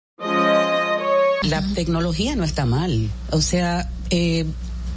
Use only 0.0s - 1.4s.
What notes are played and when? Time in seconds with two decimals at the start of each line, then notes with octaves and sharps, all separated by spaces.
0.22 F3 G#3 C#4 D#5
1.00 C#5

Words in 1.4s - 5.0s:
La tecnología no está mal. O sea, eh,